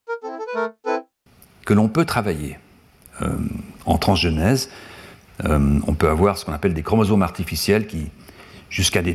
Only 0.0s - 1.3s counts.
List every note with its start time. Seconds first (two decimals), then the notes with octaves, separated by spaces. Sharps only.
0.08 A#4
0.23 C4 E4 A4
0.39 A4
0.47 B4
0.55 A3 A#4
0.85 C4 E4 A4 B4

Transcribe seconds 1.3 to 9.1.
que l'on peut travailler. Euh, en transgenèse, euh, on peut avoir ce qu'on appelle des chromosomes artificiels qui, jusqu'à des